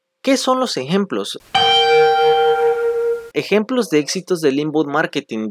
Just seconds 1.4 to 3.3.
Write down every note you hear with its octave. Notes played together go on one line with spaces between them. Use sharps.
A#4 G5